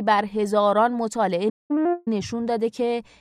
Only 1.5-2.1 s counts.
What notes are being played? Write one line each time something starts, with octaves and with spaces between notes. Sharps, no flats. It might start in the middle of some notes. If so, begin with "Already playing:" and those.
D4
D#4
F4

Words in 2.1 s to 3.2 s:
نشون داده که